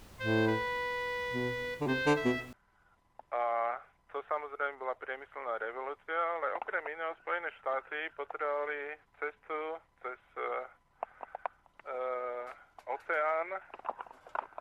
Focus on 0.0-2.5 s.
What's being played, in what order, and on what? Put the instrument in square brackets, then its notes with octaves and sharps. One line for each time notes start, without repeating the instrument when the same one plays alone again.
[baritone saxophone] A2 [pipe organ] C5
[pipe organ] B4
[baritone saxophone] B2
D3
[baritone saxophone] C3 [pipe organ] C5
[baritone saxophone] D3
[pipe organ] E5
[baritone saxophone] B2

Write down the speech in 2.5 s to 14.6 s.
a to samozrejme bola priemyselná revolúcia, ale okrem iného Spojené štáty potrebovali cestu cez uh, oceán